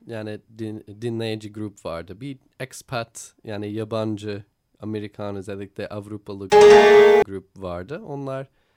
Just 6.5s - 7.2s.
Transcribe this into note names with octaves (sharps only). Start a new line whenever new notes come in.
G#3
A#3
A3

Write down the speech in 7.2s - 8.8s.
grup vardı. Onlar